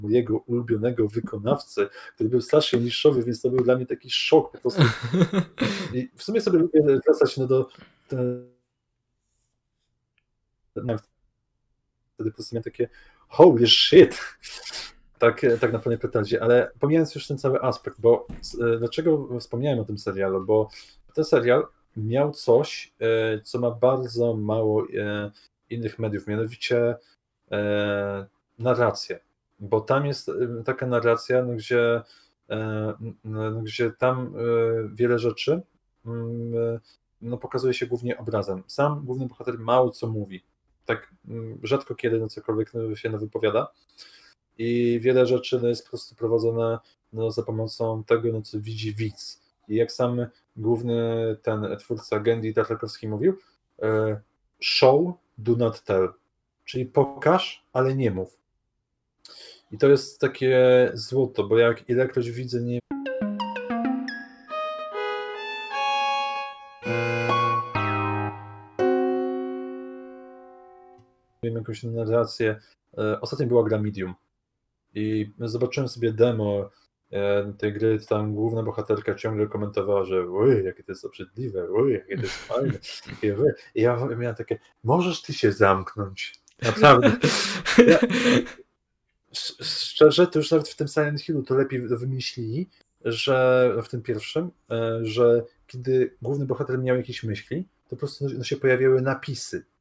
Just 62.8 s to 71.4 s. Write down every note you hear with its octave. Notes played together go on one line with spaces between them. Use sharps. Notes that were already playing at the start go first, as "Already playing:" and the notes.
C#4
C5
G#3
A#5
B4
A#3
C4
G#6
D#5
G#4 B4
A5
C#5 G#5
A#2 B4
C#6
G#2 D#4 G4 E5
C4 F#4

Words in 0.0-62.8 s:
mojego ulubionego wykonawcy, który był strasznie niszowy, więc to był dla mnie taki szok po prostu. I w sumie sobie lubię wracać no, do te, wtedy po prostu miałem takie holy shit, tak, tak na pełnej pretensji, ale pomijając już ten cały aspekt, bo e, dlaczego wspomniałem o tym serialu, bo ten serial miał coś, e, co ma bardzo mało e, innych mediów, mianowicie narrację, bo tam jest taka narracja, no, gdzie, no, gdzie tam wiele rzeczy mm, no, pokazuje się głównie obrazem. Sam główny bohater mało co mówi, tak mm, rzadko kiedy no, cokolwiek się wypowiada, i wiele rzeczy no, jest po prostu prowadzone no, za pomocą tego, no, co widzi widz. I jak sam główny ten twórca Gendy Tartakowski mówił, e, show, do not tell. Czyli pokaż, ale nie mów. I to jest takie złoto, bo jak ilekroć widzę, nie